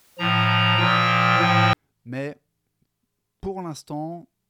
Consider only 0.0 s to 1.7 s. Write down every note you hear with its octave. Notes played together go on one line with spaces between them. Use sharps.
A2 F3 A#5
A#5
A#2 F3 G5
A2 F3